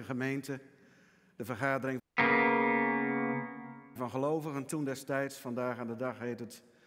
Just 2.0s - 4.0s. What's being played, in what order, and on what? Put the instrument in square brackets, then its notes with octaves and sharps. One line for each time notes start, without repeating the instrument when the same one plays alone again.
[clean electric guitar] C#3 A#3 B3